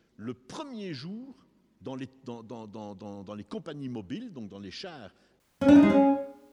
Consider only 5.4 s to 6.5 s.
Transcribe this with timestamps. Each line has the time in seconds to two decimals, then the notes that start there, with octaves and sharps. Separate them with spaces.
5.61 C#4
5.68 D4
5.76 D#4
5.83 G#3
5.90 C#4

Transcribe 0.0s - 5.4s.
le premier jour dans les, compagnies mobiles, donc dans les chars